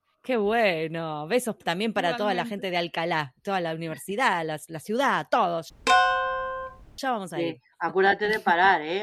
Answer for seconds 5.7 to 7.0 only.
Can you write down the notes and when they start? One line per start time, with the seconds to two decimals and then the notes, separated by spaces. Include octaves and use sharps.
5.87 C5 F#5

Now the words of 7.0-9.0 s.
Ya vamos a ir. acuérdate de parar, ¿eh?